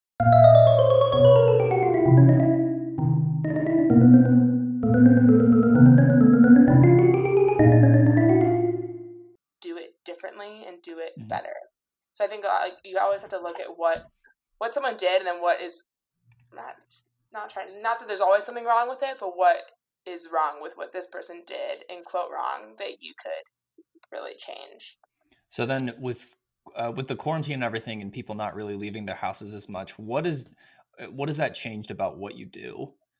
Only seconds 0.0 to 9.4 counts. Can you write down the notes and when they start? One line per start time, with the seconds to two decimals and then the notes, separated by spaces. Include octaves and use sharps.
0.20 A#2 F5
0.32 E5
0.44 D#5
0.55 D5
0.67 C#5
0.79 C5
0.90 C#5
1.01 C#5
1.12 B2 C#5
1.25 B4
1.36 A#4
1.48 A4
1.60 G4
1.71 F#4
1.83 F4
1.94 E4
2.06 C3 E3
2.17 C#4
2.29 D#4
2.40 E4
2.98 C3 D#3
3.45 D#4
3.50 D4
3.56 D#4
3.67 E4
3.79 D4
3.90 B2 A#3
4.01 B3
4.14 C4
4.25 B3
4.83 A#2 A3
4.94 B3
5.06 C4
5.17 B3
5.29 A3
5.40 A#3
5.52 A3
5.63 A#3
5.75 C3 D#3 B3
5.86 C4
5.98 C#4
6.10 B3
6.21 A3
6.33 A#3
6.44 B3
6.56 C#4
6.68 C3 E3 D4
6.84 F4
6.99 F#4
7.14 G4
7.25 G4
7.37 G#4
7.48 G#4
7.59 A#2 D#4
7.72 D4
7.83 C#4
7.94 D4
8.06 D4
8.17 E4
8.29 F#4
8.41 F4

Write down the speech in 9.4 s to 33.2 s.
do it differently and do it mm-hmm. better. So I think uh, like you always have to look at what what someone did and then what is not not trying not that there's always something wrong with it, but what is wrong with what this person did and quote wrong that you could really change. So then with uh, with the quarantine and everything and people not really leaving their houses as much, what is what has that changed about what you do?